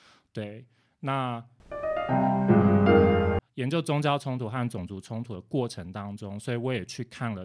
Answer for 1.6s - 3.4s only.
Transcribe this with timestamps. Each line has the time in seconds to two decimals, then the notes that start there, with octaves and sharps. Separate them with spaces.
1.71 D5
1.83 D#5
1.96 F5
2.09 C3 G3 G5
2.48 G2 F3 G#3
2.86 F2 D#3 G#3 F5